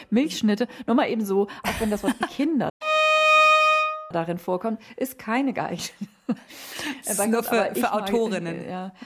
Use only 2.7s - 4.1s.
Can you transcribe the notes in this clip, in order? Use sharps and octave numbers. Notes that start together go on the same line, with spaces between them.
D#5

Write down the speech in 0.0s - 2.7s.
Milchschnitte, nur mal eben so, auch wenn das Wort Kinder